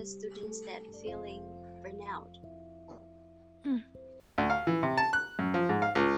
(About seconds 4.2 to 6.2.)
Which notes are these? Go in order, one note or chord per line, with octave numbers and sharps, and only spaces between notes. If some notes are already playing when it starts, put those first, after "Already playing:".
D2
F5
E3
C3
A5
F#6
F#2
F3
G#2
F5
C#2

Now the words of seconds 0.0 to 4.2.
students that feeling burnout. Hmm.